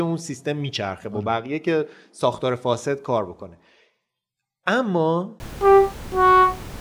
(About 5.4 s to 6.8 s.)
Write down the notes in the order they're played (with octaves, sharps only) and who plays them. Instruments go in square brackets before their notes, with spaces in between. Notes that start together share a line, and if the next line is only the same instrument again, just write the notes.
[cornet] G4
F#4